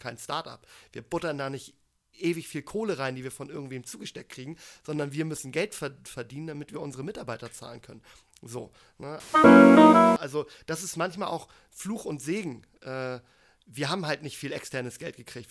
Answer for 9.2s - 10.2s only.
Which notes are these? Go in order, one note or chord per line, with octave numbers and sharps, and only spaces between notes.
D#4
F#3 A#3 C#4 E4 B4
D#4
E4